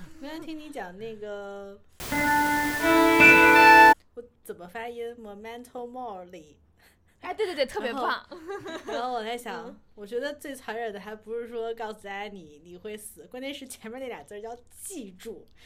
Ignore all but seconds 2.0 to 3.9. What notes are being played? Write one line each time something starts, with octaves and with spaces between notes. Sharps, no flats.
D4
E4 A4
D4 B4 F#6 D7 E7
A5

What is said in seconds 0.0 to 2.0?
刚才听你讲那个，